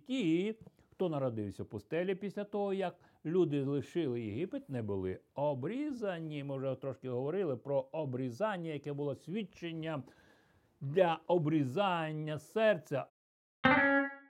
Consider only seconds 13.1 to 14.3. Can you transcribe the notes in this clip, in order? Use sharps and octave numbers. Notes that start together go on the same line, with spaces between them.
C4
D4
C#4